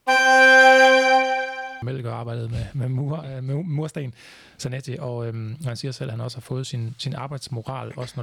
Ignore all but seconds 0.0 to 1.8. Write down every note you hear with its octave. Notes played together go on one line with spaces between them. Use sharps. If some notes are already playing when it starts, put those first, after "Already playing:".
C4 G5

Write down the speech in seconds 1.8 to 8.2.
med mælk og arbejdede med, med, mur, øh, med mursten, Zanetti. Og øh, han siger selv, at han også har fået sin, sin arbejdsmoral, også når